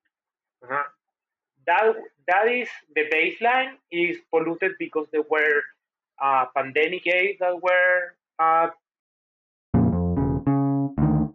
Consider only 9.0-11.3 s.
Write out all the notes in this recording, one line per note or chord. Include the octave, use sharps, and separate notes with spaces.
F2 A#2 C#3
F2
E1 C#3
C#3
D2 D#3